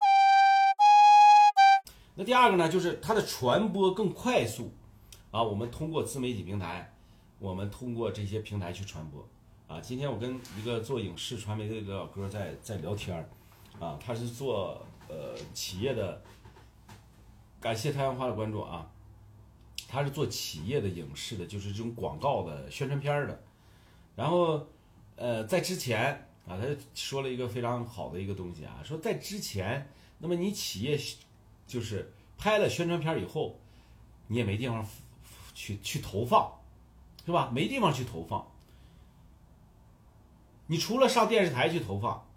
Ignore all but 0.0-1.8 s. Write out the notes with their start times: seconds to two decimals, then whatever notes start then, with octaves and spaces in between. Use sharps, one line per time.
0.01 G#5
0.05 G5
0.79 G#5
1.57 G5